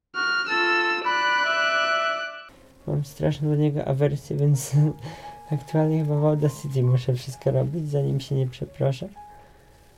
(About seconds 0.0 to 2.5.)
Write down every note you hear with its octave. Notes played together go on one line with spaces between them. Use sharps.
F#4 F6
F4 A4 E6
D5 B5 F#6
E5